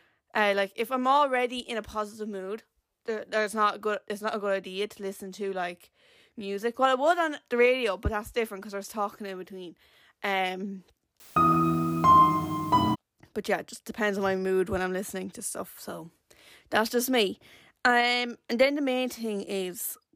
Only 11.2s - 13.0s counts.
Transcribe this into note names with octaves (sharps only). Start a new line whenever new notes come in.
E3 B3 E4 D#6
D#3 G3 D#4 C6
B2 F#3 A3 C4 D#4 B5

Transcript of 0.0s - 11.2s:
uh, like if I'm already in a positive mood, there, there's not a good. It's not a good idea to listen to like music. Well, I would on the radio, but that's different because there's talking in between. Um,